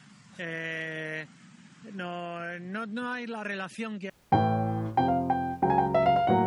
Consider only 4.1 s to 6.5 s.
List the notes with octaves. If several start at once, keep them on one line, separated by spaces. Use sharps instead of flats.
A1 A2 E3 G5
F2 C3 F3 G5
F5
G5
C#2 C#3 F#3 G5
G#5
G5
E5
F5
F5
A2 F#3 A#3 F#5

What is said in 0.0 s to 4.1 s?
eh, no, no, no hay la relación que